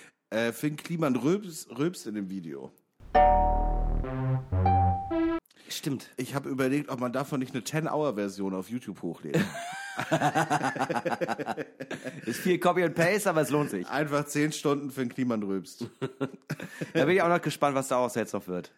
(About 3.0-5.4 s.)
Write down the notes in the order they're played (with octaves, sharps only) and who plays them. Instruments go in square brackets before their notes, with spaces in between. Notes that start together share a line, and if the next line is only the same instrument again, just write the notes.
[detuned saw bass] D#1 [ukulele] D5 F#5 A#5
[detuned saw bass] C3
F#2
[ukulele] G5
[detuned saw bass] E4